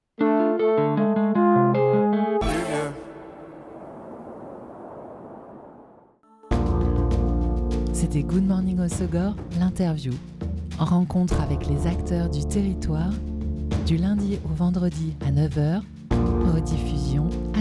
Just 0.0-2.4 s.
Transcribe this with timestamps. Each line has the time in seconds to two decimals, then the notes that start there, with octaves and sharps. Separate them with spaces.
0.20 A3 D4
0.40 F4
0.59 A3 A4
0.78 D3
0.97 G#3 A3
1.16 G#3
1.35 G#3 F4
1.55 C3
1.75 G#4 C5
1.93 G#3
2.13 A3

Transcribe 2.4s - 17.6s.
plus vieux. C'était Good Morning Osogor, l'interview. Rencontre avec les acteurs du territoire, du lundi au vendredi à 9h, rediffusion à